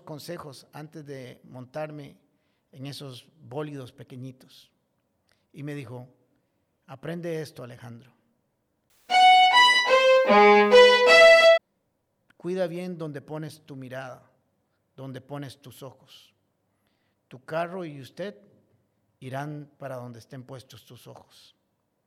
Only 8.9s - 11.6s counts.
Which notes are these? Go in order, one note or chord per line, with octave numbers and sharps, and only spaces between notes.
F#5
B5
C5
G#3
B4
E5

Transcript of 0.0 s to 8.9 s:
consejos antes de montarme en esos bólidos pequeñitos. Y me dijo, aprende esto Alejandro.